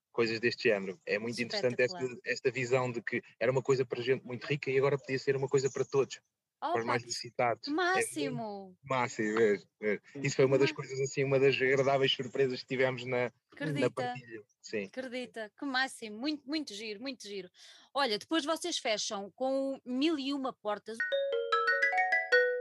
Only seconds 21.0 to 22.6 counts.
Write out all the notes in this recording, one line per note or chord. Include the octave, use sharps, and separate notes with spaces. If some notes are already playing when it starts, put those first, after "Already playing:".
Already playing: F#6 A#6
C#5
A#4
A#4 E6 G#6
C#5 F#6 A#6
G#6 B6
F#5
A#6 C#7
E5 G#6 B6
B4 F#6 A#6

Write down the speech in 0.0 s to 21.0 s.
coisas deste género. É muito interessante esta, esta visão de que era uma coisa para gente muito rica e agora podia ser uma coisa para todos. Oh, para os mais necessitados. É máximo! É, máximo, é, é. Isso foi uma das coisas assim, uma das agradáveis surpresas que tivemos na, Acredita. na partilha. Sim. Acredita, que máximo, muito, muito giro, muito giro. Olha, depois vocês fecham com mil e uma portas,